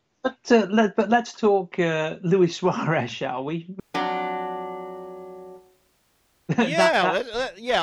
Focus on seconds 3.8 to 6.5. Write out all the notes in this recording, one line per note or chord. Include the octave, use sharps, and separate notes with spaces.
F2 F#3 D4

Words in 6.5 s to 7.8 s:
Yeah, that let, let- yeah.